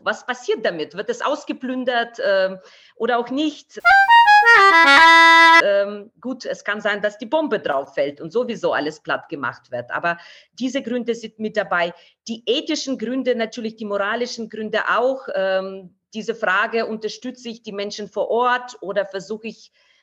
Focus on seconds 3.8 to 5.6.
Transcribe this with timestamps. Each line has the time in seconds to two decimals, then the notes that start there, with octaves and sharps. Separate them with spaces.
3.86 F5
3.90 G5
4.09 A#5
4.26 G#5
4.45 A#4
4.58 G4
4.72 E4
4.85 C#4
4.98 E4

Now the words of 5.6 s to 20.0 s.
Ähm, gut, es kann sein, dass die Bombe drauf fällt und sowieso alles platt gemacht wird. Aber diese Gründe sind mit dabei. Die ethischen Gründe, natürlich die moralischen Gründe auch. Ähm, diese Frage, unterstütze ich die Menschen vor Ort oder versuche ich